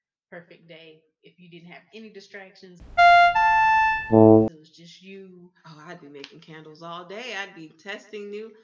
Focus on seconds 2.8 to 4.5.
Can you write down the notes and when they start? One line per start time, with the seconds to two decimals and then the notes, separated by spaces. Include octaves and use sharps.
2.98 F5
3.36 A5
4.12 A2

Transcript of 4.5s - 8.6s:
It was just you. Oh, I'd be making candles all day. I'd be testing new.